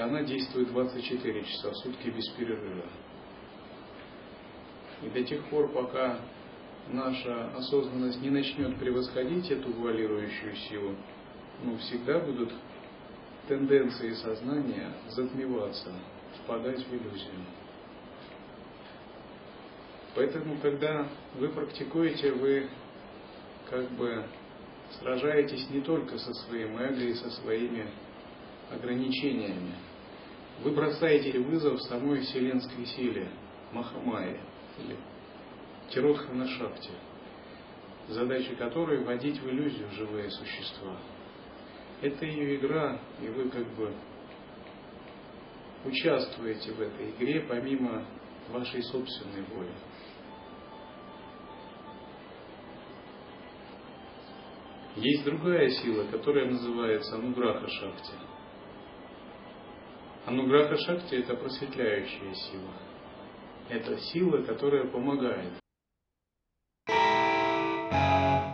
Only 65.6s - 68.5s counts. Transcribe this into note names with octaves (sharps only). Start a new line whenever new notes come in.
E4 G4 A4 A#5
F#2 C#3 E5 G#5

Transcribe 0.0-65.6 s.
а она действует 24 часа в сутки без перерыва. И до тех пор, пока наша осознанность не начнет превосходить эту вуалирующую силу, ну, всегда будут тенденции сознания затмеваться, впадать в иллюзию. Поэтому, когда вы практикуете, вы как бы сражаетесь не только со своим эго и со своими ограничениями. Вы бросаете вызов самой вселенской силе, Махамайи, или Тиротхана Шакти, задача которой вводить в иллюзию живые существа. Это ее игра, и вы как бы участвуете в этой игре помимо вашей собственной воли. Есть другая сила, которая называется Ануграха Шакти. Ануграха Шакти– это просветляющая сила. Это сила, которая помогает